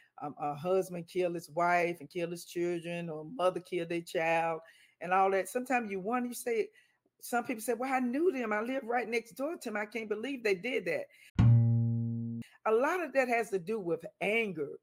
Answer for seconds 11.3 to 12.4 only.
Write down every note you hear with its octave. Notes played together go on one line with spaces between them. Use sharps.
A#2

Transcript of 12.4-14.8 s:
A lot of that has to do with anger.